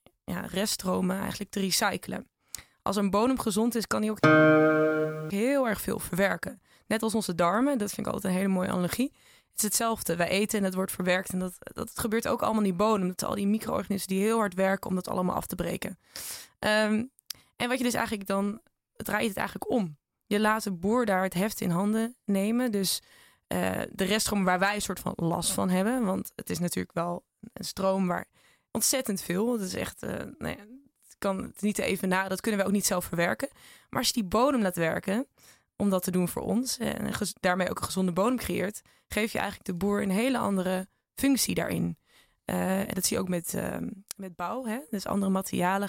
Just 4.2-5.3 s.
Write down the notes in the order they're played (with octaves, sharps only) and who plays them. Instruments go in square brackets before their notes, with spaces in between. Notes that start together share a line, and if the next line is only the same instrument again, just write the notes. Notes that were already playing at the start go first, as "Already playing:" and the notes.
[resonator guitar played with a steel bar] D#3